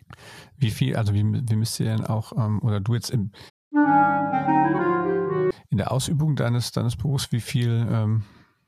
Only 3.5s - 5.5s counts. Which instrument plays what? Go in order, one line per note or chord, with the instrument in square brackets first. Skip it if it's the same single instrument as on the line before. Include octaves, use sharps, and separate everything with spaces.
[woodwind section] D4
G#2 D#3 G3 C#4
D2 D3 F#3 C4
D#4
E4
F#4
G#2 F3 F4
G4
C3 D#3 F#3 F#4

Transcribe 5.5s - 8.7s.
in der Ausübung deines, deines Berufs, wie viel, ähm,